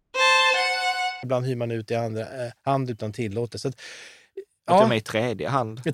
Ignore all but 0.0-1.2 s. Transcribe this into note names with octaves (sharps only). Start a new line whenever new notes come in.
C5 A5
F#5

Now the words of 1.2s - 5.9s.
Ibland hyr man ut i andra eh, hand utan tillåtelse. Ja. till och med i tredje hand.